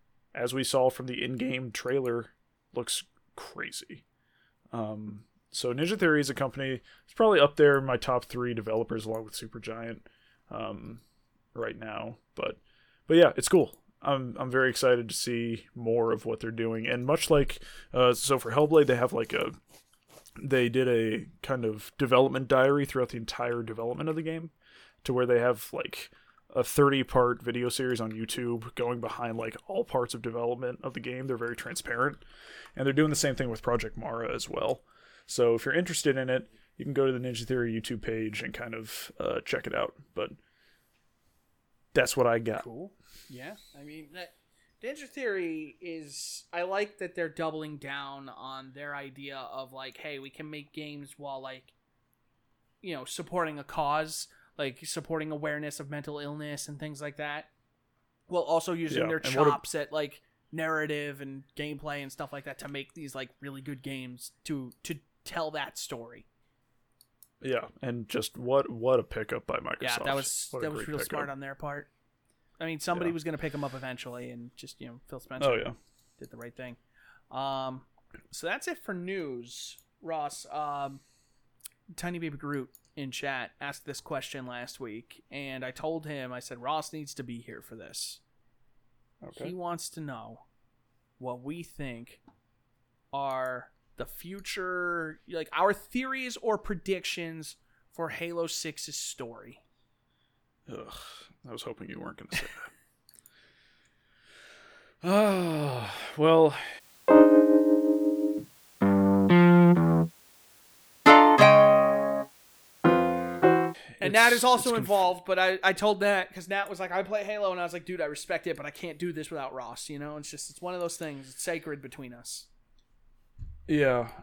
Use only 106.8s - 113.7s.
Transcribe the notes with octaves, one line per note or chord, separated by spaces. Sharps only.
D4 D#4 G#4 C5
G2
F3
E2
D4 F4 A4 D#5 F5 A#5
C#3 G#3 C#4 D#5 G5
F2 F4 B4
E3 F#4 C5